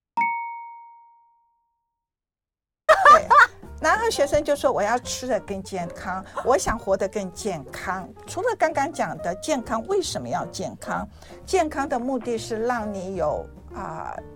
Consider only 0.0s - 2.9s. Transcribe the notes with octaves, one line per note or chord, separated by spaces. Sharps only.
A#5 C#7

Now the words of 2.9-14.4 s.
对。然后学生就说：“我要吃得更健康，我想活得更健康。除了刚刚讲的健康，为什么要健康？健康的目的是让你有啊、